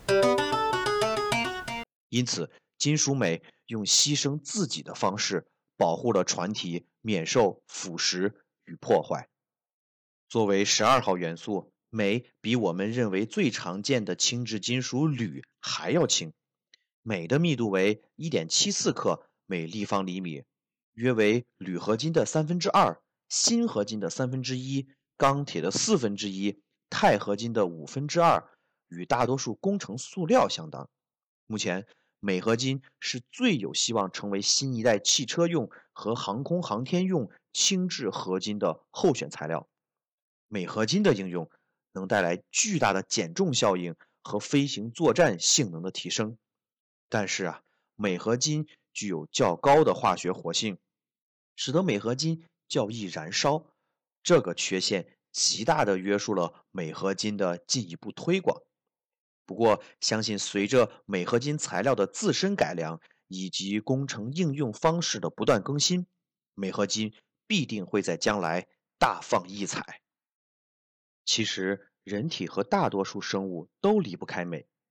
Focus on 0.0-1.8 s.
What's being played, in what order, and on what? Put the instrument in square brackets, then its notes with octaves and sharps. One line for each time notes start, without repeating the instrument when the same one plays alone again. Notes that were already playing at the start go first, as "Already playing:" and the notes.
[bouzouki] G3
B3
D4
A4
F#4
G#4
A3
G#4
A#3
F#4
A#3